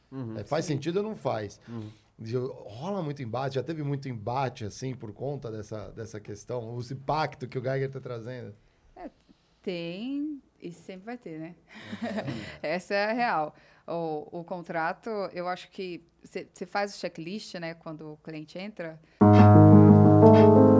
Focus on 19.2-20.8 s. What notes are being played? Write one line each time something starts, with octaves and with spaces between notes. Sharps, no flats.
G#2
G#2
D#3
G#3
G#2
G#2
A3
G#4
C4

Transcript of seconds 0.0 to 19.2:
É, faz sentido ou não faz? Eu- Rola muito embate, já teve muito embate, assim, por conta dessa, dessa questão, esse pacto que o Geiger está trazendo. Tem e sempre vai ter, né? Essa é a real. O, o contrato, eu acho que você faz o checklist, né, quando o cliente entra,